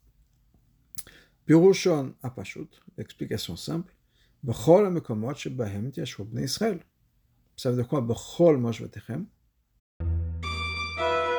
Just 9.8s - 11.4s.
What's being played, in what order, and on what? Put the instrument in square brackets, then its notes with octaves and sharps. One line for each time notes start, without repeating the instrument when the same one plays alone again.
[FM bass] E2
[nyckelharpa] D6
[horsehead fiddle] F4 B4 [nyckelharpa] E5